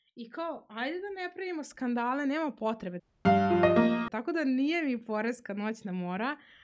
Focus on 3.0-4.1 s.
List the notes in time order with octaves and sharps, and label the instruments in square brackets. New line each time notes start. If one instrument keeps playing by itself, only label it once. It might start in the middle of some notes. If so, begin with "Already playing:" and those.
[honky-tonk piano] G2 [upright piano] F5
[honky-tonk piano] F3
[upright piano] D#5
[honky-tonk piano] A#3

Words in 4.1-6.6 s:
Tako da nije mi poreska noćna mora.